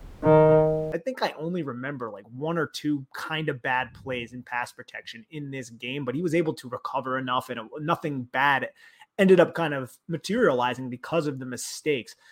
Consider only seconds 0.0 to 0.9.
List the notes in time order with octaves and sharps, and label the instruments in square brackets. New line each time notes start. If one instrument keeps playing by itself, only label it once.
[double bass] D#3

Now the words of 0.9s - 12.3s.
I think I only remember like one or two kind of bad plays in pass protection in this game, but he was able to recover enough and uh, nothing bad ended up kind of materializing because of the mistakes.